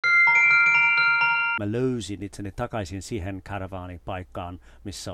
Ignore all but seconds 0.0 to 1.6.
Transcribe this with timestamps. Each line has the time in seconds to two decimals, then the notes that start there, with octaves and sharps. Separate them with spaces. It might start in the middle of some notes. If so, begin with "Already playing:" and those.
0.04 F6 C7
0.27 A#5
0.35 D7
0.51 F6
0.66 D7
0.75 A#5
0.98 F6
1.21 A#5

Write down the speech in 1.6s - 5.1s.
mä löysin itseni takaisin siihen karavaanipaikkaan, missä